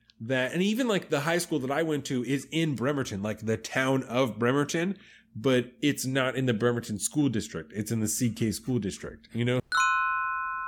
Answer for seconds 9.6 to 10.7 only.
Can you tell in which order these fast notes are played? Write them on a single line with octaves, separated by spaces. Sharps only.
F#6 E6 C6 D#7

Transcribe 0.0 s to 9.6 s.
that? And even like the high school that I went to is in Bremerton, like the town of Bremerton, but it's not in the Bremerton school district. It's in the CK school district, you know?